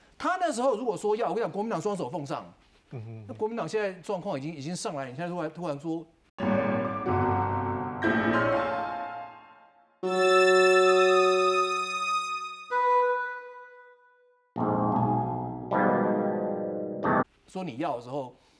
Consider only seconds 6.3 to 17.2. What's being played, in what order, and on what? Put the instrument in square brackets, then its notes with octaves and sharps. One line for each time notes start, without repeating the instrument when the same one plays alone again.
[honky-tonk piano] G#1 A#2 G3 C#5
D6
G1 C3 F#4
A#1 A3 C4 E4 G6 A#6
C#5 D#5 C6 C#6 E6 F6
F5 G#5 A5
[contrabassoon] F#3 [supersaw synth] E6 A6
[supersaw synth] D#6
[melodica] B4
[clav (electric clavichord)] A#1 F2 G#2
B1 G#5
G#2 B2 D#3 F3 G3
E2 G2 C3 D#3 A3 G5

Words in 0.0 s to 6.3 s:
他那时候如果说要，我跟你讲，国民党双手奉上。那国民党现在状况已经已经上来，你现在突然突然说